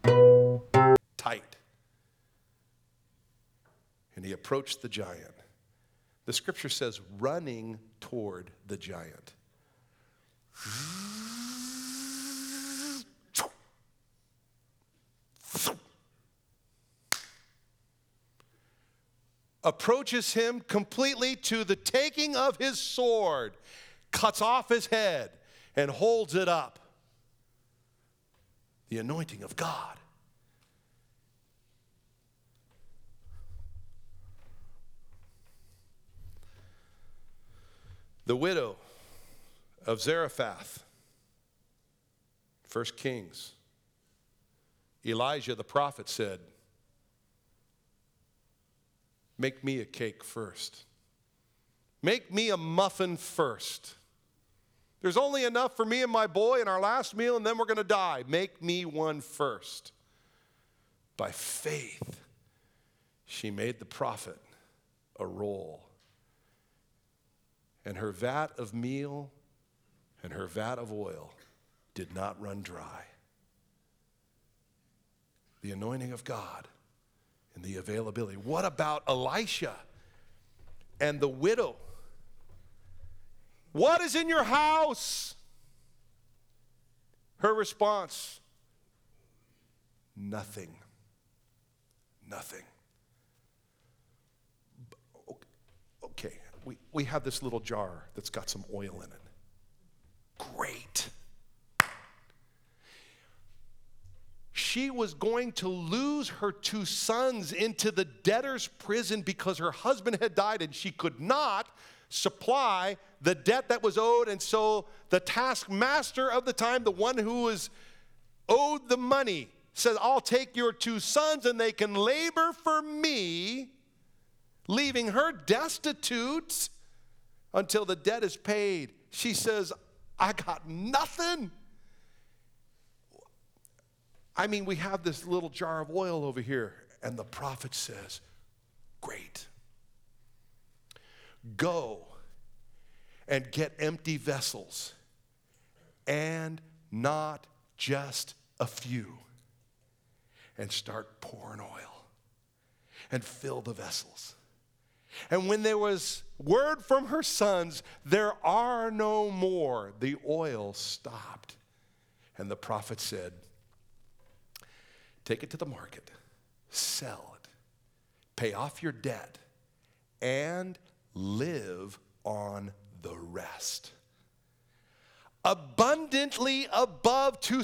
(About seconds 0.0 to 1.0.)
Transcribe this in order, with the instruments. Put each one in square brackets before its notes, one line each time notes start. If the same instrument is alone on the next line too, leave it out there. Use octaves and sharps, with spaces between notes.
[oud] B2 B4
C3